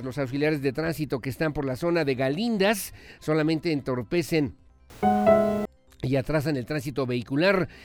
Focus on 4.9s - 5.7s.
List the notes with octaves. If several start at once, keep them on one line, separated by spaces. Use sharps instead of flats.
G#3 F#5
G#3 E5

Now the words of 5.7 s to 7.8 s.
y atrasan el tránsito vehicular.